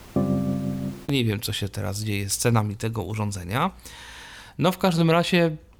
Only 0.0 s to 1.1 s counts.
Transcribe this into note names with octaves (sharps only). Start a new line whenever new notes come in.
F#2 C#3 G3 C4 F4 D5